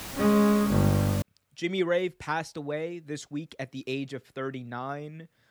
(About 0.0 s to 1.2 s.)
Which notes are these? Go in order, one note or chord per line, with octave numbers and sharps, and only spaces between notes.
G#3 C#4
G1